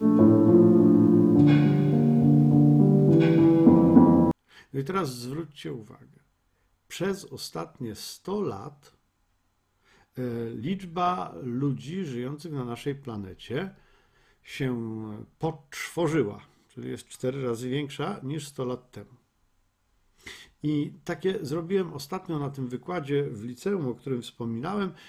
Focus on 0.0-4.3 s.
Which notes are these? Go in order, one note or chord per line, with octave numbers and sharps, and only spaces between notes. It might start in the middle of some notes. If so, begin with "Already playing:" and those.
Already playing: A#1 A3
A2
F3
A#1
F3
D3
G3
A#3
D3
D3
G3
E3
E3
F2
F2